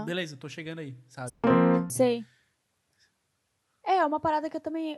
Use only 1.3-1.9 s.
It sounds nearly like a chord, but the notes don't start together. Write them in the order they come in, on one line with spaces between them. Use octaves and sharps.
A#3 C4 F3